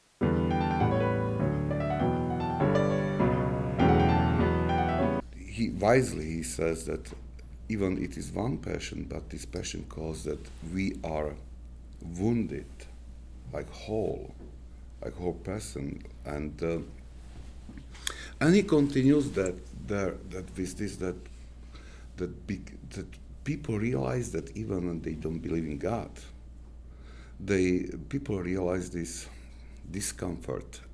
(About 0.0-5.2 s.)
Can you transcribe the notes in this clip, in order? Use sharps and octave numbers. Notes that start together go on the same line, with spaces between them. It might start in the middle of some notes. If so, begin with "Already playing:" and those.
E2 D3 G3 B3
G5
A5
G5
A1 A2 G3 B3 F#5
C#5
B4
D2 D3 F#3 C#5
D5
E5
F#5
E2 B2 F#3 B3 G5
F#5
A5
G5
G1 G2 D3 G3 C#5
D5
C#5
C#2 B2 F#3 B3
E1 E2 C#3 F#3 A3 G5
F#5
G5
A5
E2 B2 F#3 B3
G5
F#5
E5
C#3 E3 G3 B3 C#5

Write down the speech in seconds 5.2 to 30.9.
he wisely he says that even it is one passion, but this passion causes that we are wounded, like whole, like whole person, and. Uh, and he continues that that with this that that big, that people realize that even when they don't believe in God, they people realize this discomfort